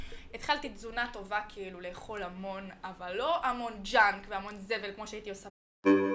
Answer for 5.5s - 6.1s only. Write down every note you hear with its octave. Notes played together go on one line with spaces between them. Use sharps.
G2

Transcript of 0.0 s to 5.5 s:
התחלתי תזונה טובה, כאילו לאכול המון, אבל לא המון ג'אנק והמון זבל כמו שהייתי עושה